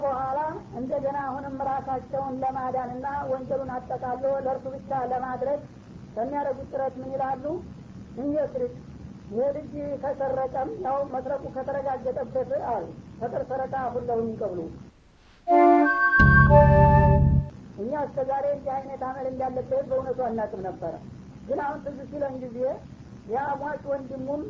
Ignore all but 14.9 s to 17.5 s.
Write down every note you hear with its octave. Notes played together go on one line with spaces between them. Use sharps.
D4 F4 F5
C#6 G6
F1 C#2
G4 D5 A5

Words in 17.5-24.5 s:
እኛ እስከ ዛሬ እንዲህ አይነት አመል እንዳለበት በእውነቱ አናቅም ነበረ። ግን አሁን ትዝ ሲለን ጊዜ የአሟች ወንድሙም